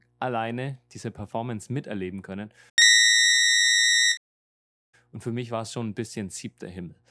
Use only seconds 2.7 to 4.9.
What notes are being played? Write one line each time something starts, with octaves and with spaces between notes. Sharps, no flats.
A#6 B6